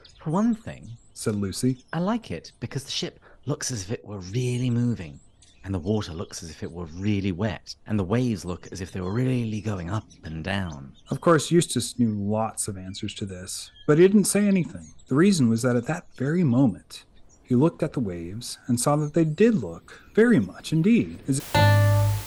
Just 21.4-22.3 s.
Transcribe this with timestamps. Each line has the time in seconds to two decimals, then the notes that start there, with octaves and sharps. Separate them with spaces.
21.55 G#1 D4 A5